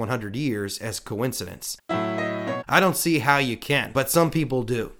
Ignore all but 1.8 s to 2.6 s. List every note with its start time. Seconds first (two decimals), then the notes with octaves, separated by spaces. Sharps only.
1.89 A2 F#3 E4 E5
2.18 D#5
2.47 B2 C#5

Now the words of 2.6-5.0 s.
I don't see how you can, but some people do.